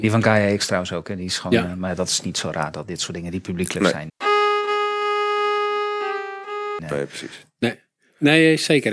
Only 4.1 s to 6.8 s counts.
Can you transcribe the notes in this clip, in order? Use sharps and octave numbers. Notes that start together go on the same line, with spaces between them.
G#4
G#4
G4
G#4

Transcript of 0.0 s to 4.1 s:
Die van Gaia X trouwens ook. Hè? Die is gewoon, ja. maar dat is niet zo raar dat dit soort dingen die publiekelijk nee, zijn.